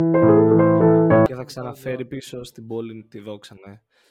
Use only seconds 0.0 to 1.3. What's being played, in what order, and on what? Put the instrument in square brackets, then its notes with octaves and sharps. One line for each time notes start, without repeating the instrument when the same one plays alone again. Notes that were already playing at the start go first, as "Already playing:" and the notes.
Already playing: [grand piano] E3
C5
A2
G#4
A4
E3
C5
E3 A4
A2 C#5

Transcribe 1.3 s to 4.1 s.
Και θα ξαναφέρει πίσω στην πόλη τη δόξα, ναι.